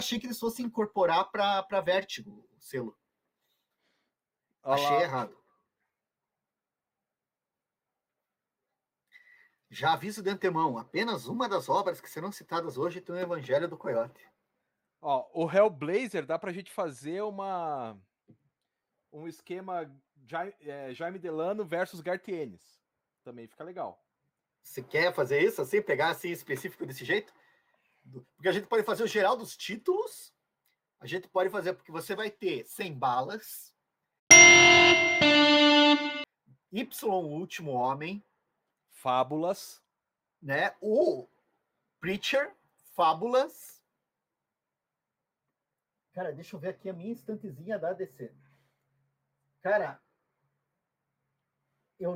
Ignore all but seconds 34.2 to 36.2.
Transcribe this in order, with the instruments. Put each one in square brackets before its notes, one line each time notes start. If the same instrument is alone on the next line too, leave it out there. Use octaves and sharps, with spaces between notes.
[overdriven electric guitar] F4 E5 [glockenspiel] C7
[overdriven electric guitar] D4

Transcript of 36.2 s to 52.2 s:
Y último homem, fábulas, né? O Preacher, Fábulas. Cara, deixa eu ver aqui a minha instantezinha da DC. Cara, eu